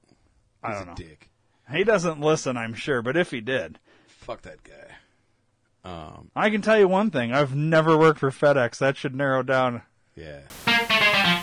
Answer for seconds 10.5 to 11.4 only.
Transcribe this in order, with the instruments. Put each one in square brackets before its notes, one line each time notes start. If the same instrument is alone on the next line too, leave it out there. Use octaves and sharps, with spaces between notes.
[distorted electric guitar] A#3
A3
G#3
G3
F3